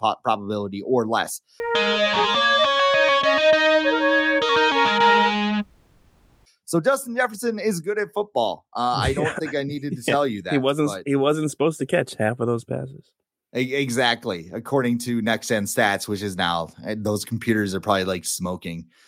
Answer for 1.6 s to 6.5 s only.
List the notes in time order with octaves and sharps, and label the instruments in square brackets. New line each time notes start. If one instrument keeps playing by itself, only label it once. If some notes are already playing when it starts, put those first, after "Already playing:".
Already playing: [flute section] A#4
[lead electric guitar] G#3
[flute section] D#5
C#5
[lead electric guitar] F#3 [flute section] G#4
[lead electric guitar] G#3 [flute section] A#4
[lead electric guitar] A#3 [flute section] C#5
[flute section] D#5
[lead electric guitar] C#4 [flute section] C#5
[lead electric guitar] F#4
D#4
C#4
[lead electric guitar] C#4 [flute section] D#5
[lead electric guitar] D#4
D#4
[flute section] C#5
A#4
C#5
[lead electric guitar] D#4 [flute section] A#4
[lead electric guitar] C#4
D#4
[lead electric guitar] C#4 [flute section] A#4
[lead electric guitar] G#3
G#3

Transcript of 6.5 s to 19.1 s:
So Justin Jefferson is good at football. Uh, I don't Yeah. think I needed to tell you that. he wasn't but- he wasn't supposed to catch half of those passes. Exactly, according to Next Gen Stats, which is now those computers are probably like smoking.